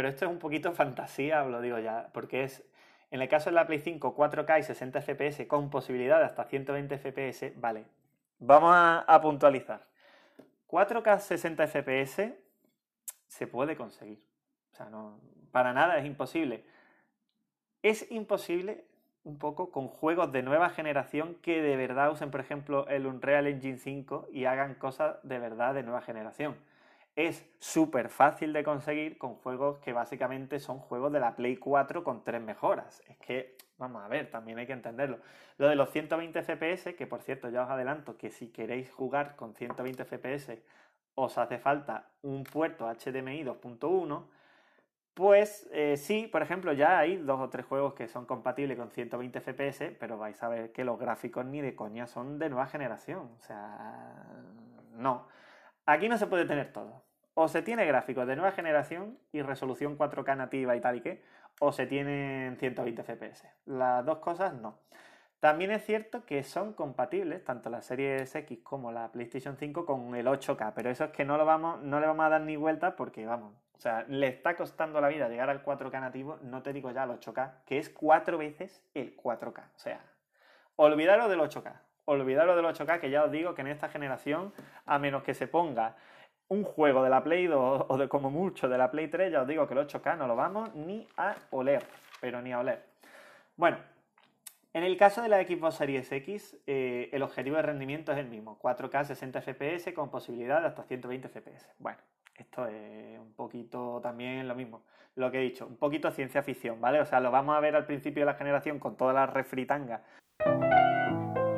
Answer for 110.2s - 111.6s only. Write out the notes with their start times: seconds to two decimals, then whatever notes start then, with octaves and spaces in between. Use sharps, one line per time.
110.40 D#5
110.46 C3 E3 D5
110.62 E5
110.71 F#5
110.76 F5
111.07 A2 E3
111.36 C5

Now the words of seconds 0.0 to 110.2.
Pero esto es un poquito fantasía, os lo digo ya, porque es, en el caso de la Play 5, 4K y 60 FPS con posibilidad de hasta 120 FPS, vale. Vamos a, a puntualizar. 4K 60 FPS se puede conseguir. O sea, no, para nada es imposible. Es imposible un poco con juegos de nueva generación que de verdad usen, por ejemplo, el Unreal Engine 5 y hagan cosas de verdad de nueva generación. Es súper fácil de conseguir con juegos que básicamente son juegos de la Play 4 con tres mejoras. Es que, vamos a ver, también hay que entenderlo. Lo de los 120 FPS, que por cierto ya os adelanto que si queréis jugar con 120 FPS os hace falta un puerto HDMI 2.1, pues eh, sí, por ejemplo, ya hay dos o tres juegos que son compatibles con 120 FPS, pero vais a ver que los gráficos ni de coña son de nueva generación. O sea, no. Aquí no se puede tener todo. O se tiene gráficos de nueva generación y resolución 4K nativa y tal y qué, o se tienen 120 FPS. Las dos cosas no. También es cierto que son compatibles tanto la Series X como la PlayStation 5 con el 8K, pero eso es que no, lo vamos, no le vamos a dar ni vuelta porque, vamos, o sea, le está costando la vida llegar al 4K nativo, no te digo ya al 8K, que es cuatro veces el 4K. O sea, olvidaros del 8K, olvidaros del 8K, que ya os digo que en esta generación, a menos que se ponga un juego de la Play 2 o de como mucho de la Play 3, ya os digo que el 8K no lo vamos ni a oler, pero ni a oler. Bueno, en el caso de la Xbox Series X, eh, el objetivo de rendimiento es el mismo, 4K 60 FPS con posibilidad de hasta 120 FPS. Bueno, esto es un poquito también lo mismo, lo que he dicho, un poquito ciencia ficción, ¿vale? O sea, lo vamos a ver al principio de la generación con toda la refritanga